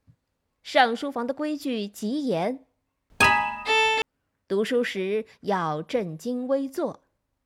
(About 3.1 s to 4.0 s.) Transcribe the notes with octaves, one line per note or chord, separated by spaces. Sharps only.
G#5 A#5 B5 D#6 E7
A4